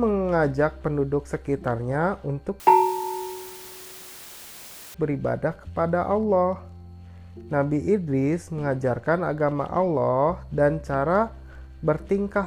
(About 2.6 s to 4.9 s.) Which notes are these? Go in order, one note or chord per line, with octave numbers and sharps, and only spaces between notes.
F#4 A5 A#5